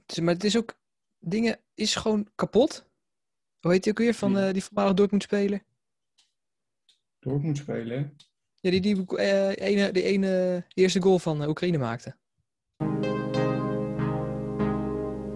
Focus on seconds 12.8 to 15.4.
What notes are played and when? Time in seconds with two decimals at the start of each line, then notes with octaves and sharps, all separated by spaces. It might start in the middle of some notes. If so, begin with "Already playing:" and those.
Already playing: C2 C3 D#3 G#3
13.03 C5
13.34 C2 C3 D#3 G#3 C5
13.97 C2 C3 D#3 G#3
14.59 C2 C3 D#3 G#3